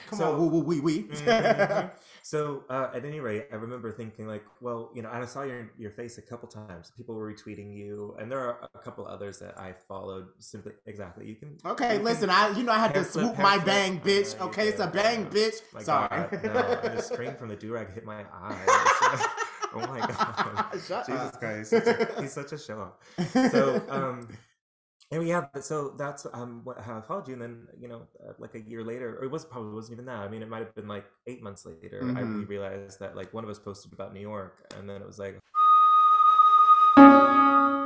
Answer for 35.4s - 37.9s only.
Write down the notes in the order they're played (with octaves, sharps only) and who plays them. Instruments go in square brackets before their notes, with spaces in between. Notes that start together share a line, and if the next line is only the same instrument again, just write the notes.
[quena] D#6
[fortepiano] C#4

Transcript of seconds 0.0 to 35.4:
Come so, on, woo woo wee wee. Mhm. So uh, at any rate, I remember thinking like, well, you know, I saw your your face a couple times. People were retweeting you, and there are a couple others that I followed. Simply, exactly. You can. Okay, you can- listen, I you know I had to swoop my bang, bitch. Okay, it's a bang, bitch. My Sorry. God, no, the string from the do rag hit my eye. Oh my god. Shut Jesus up. Christ, he's such a, he's such a show off. So, um, And yeah, but so that's um what how I followed you, and then you know, uh, like a year later, or it was probably wasn't even that. I mean, it might have been like eight months later. I we Mhm. realized that like one of us posted about New York, and then it was like,